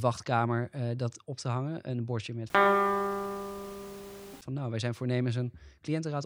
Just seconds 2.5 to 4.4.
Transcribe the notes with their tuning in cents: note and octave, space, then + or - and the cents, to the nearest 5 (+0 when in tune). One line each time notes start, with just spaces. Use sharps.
G3 +25 F#4 +10